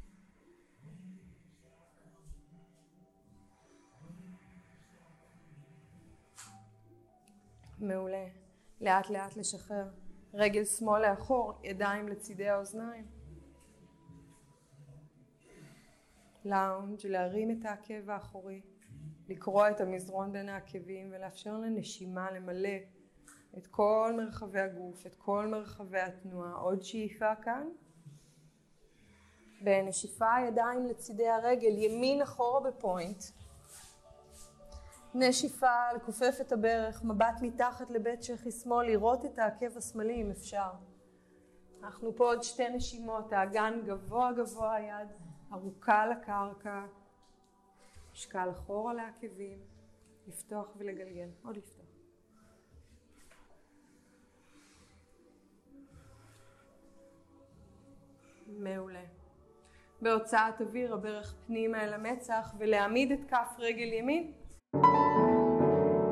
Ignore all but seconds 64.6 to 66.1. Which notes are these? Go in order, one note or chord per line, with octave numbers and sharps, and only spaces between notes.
F#2 D3 F#3
B5
A5
E2 E3 A3
F#2 D3 F#3 A3